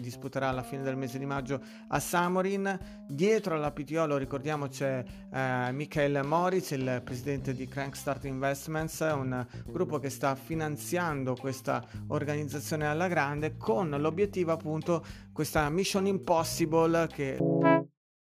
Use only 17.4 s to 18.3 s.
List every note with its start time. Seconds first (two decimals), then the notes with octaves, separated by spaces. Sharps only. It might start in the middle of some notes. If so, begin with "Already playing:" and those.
Already playing: C#3 E3
17.62 C#4 E4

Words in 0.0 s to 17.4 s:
disputerà alla fine del mese di maggio a Samorin. Dietro alla PTO, lo ricordiamo, c'è eh, Michael Moritz, il presidente di Crankstart Investments, un gruppo che sta finanziando questa organizzazione alla grande con l'obiettivo appunto questa mission impossible che